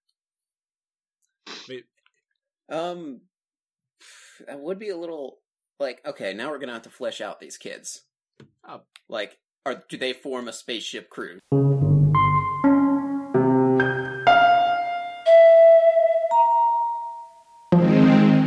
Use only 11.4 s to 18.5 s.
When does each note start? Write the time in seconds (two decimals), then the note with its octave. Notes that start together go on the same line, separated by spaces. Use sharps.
11.52 C#3
11.82 G1
12.15 C6
12.64 C#4
13.34 C3
13.80 G6
14.27 F5
15.26 E5
16.31 A#5
17.72 D#3 F3 G#3 C4